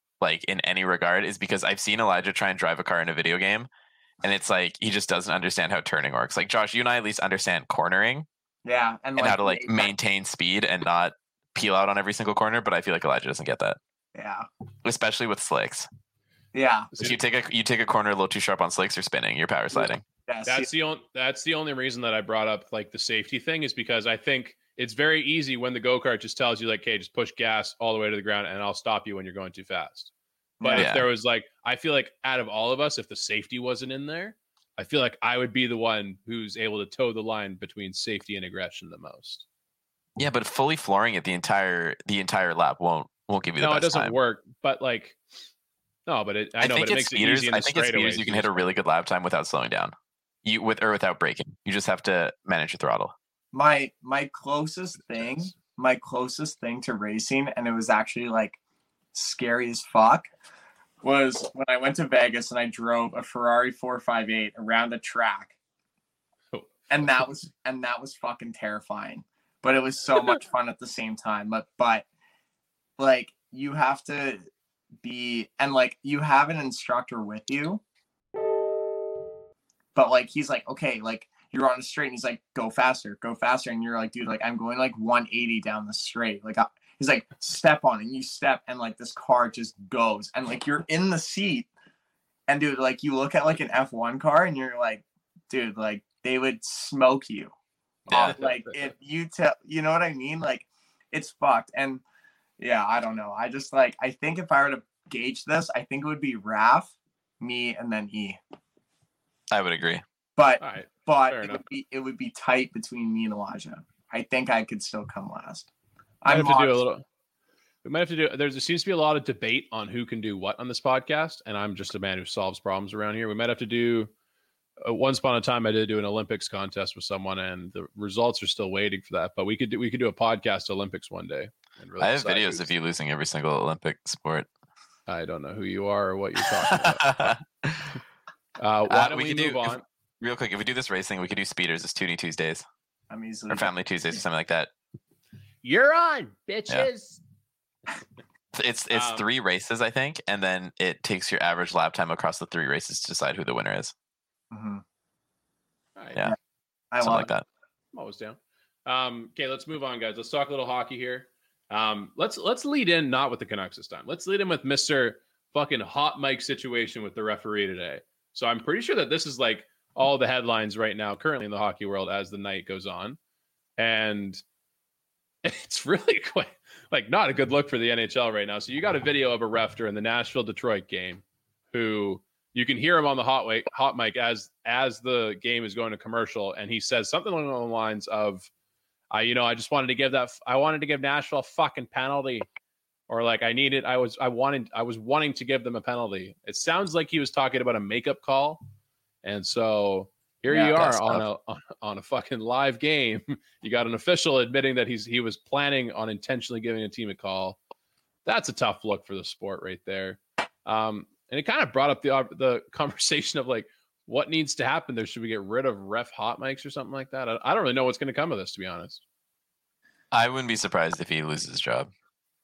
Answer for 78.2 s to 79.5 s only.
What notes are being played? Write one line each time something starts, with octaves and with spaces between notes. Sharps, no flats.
G4 A4 D#5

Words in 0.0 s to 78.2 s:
like in any regard, is because I've seen Elijah try and drive a car in a video game, and it's like he just doesn't understand how turning works. Like Josh, you and I at least understand cornering Yeah, and, and how to like maintain speed and not peel out on every single corner. But I feel like Elijah doesn't get that, Yeah, especially with slicks. yeah, If you take a you take a corner a little too sharp on slicks, you're spinning. You're power sliding. yeah. That's the only that's the only reason that I brought up like the safety thing is because I think it's very easy when the go kart just tells you like, "Hey, just push gas all the way to the ground, and I'll stop you when you're going too fast." But Yeah. if there was like, I feel like out of all of us, if the safety wasn't in there, I feel like I would be the one who's able to toe the line between safety and aggression the most. Yeah, but fully flooring it the entire the entire lap won't won't give you the No, it doesn't time. work. But like, no, but it, I, know, think but it makes speeders, it easy I think speeders you can hit a really good lap time without slowing down. You with or without braking. You just have to manage your throttle. My my closest thing my closest thing to racing and it was actually like scary as fuck was when i went to vegas and i drove a ferrari 458 around a track Oh. and that was and that was fucking terrifying but it was so much fun at the same time but but like you have to be and like you have an instructor with you